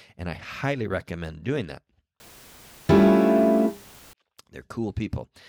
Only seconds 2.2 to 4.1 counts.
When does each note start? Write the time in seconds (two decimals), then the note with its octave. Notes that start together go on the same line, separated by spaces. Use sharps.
2.89 G3 A3 C#4 D4 E4 F4